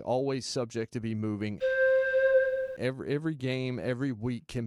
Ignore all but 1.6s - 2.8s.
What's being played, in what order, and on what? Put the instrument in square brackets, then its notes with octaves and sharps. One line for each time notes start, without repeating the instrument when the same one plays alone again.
[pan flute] C5